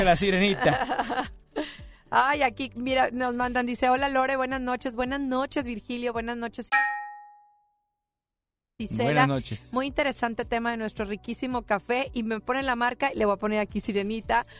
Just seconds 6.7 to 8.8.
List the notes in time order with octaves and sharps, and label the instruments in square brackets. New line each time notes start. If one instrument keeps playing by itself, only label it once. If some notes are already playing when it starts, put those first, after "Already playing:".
[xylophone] G#5 E6 G#6 A#6 D7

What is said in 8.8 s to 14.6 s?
Isela. Buenas noches. Muy interesante tema de nuestro riquísimo café y me ponen la marca y le voy a poner aquí Sirenita.